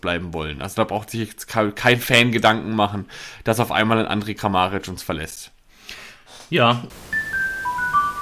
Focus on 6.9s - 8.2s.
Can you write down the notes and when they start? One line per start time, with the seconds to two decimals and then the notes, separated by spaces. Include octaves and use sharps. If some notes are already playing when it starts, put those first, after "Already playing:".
7.13 A6
7.33 G6
7.65 B5
7.78 F#6
7.93 D6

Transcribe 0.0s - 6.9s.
bleiben wollen. Also da braucht sich jetzt kein Fan Gedanken machen, dass auf einmal ein André Kramaric uns verlässt. Ja,